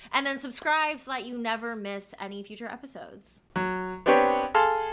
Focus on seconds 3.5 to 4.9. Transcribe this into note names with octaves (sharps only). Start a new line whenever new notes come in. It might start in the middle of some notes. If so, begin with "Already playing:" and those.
F#3
B3 C4 D4 G4 B4 C#5
G#4 A4 F5 A5 C6